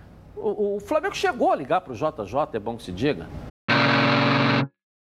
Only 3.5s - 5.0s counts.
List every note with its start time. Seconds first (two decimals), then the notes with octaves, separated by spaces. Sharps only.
3.69 A#2 C#3